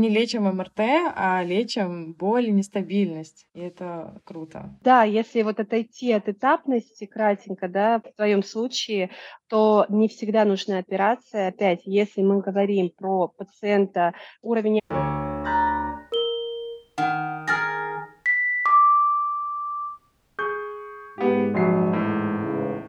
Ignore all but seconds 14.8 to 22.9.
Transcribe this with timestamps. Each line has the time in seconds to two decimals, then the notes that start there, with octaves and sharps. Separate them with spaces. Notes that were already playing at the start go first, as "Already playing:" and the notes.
14.90 D2 C#5
15.44 A#5 B5 F#6 G6 A6 A#6
15.67 A#6
16.12 A#4 G7
16.98 D#3 F#5
17.48 G#4 A#4 F6 A6 A#6
18.26 B6
18.66 D6
20.39 G#4 C#6 G6
21.18 G#2 B3 G4
21.54 A#1 F#3 C7
21.92 E2 A2
22.41 G#2 C#3 E3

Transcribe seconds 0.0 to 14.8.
не лечим МРТ, а лечим боль и нестабильность. И это круто. Да, если вот отойти от этапности кратенько, да, в твоем случае, то не всегда нужна операция. Опять, если мы говорим про пациента, уровень